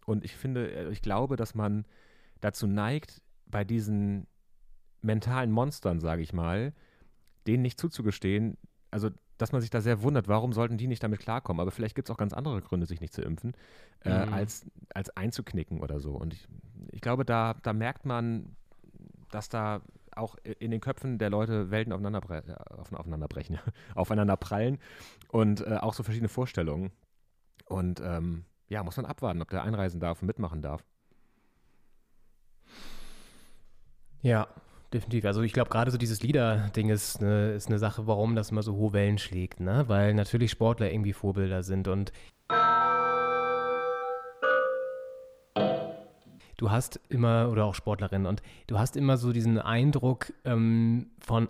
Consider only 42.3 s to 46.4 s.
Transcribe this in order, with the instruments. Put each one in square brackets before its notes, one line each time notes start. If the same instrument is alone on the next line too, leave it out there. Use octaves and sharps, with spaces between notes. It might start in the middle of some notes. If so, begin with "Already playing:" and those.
[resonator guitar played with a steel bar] E2 B2 A#3 [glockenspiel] E6 G6
[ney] B4 [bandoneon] G5 D6
[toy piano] A#4 C5 D5 D6 D#6
[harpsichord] G#2 E3